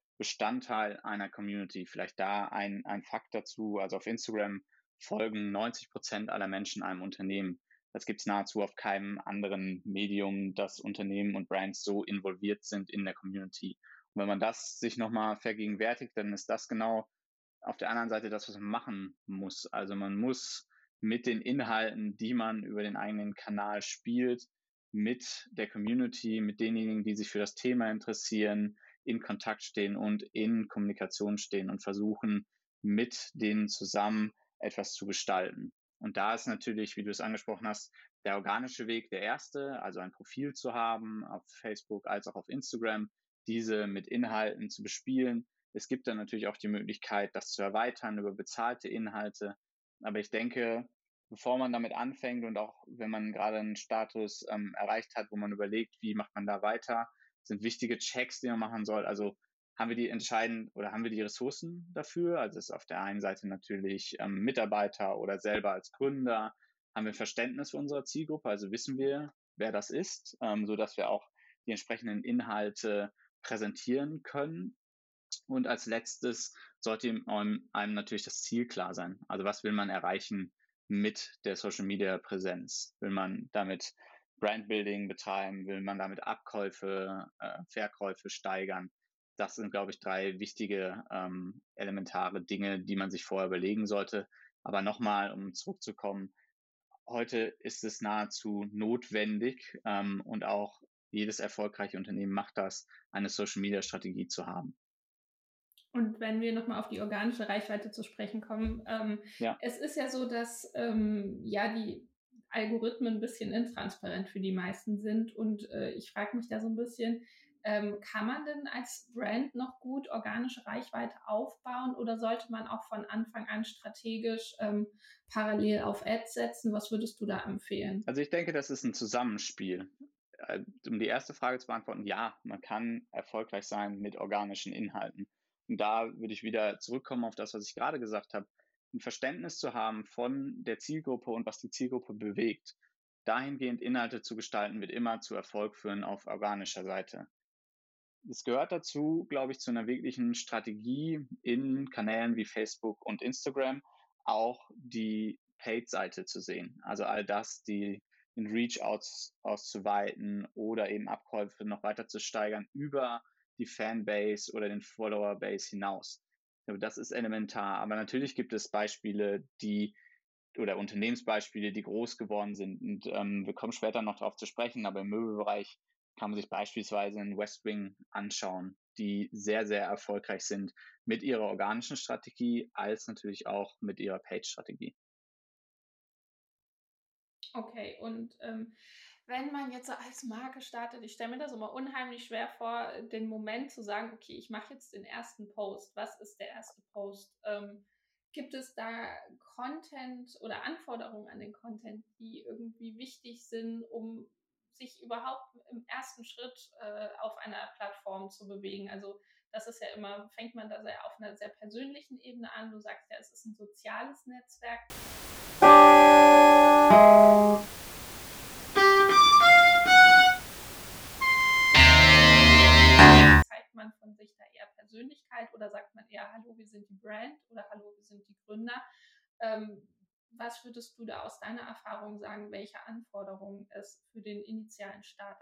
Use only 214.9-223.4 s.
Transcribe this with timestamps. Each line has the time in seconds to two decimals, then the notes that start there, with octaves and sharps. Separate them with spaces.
215.62 D4 G4 C#5 G#5
216.90 G#3 E5
218.76 G4
219.11 D6
219.43 F5
219.87 F#5
221.22 C6
221.75 D#2 C3
222.99 D2